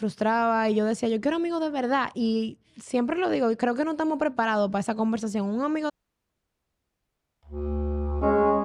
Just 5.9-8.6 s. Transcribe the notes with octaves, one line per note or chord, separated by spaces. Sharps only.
D2
G#3 C#4